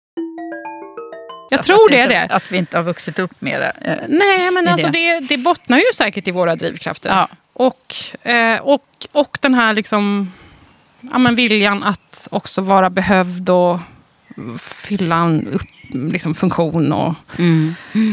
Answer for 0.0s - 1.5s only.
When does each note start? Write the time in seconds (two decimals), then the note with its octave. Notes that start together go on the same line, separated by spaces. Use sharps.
0.17 E4
0.38 F5
0.52 D5
0.65 A5
0.82 G4
0.97 A#4
1.12 E5
1.29 C6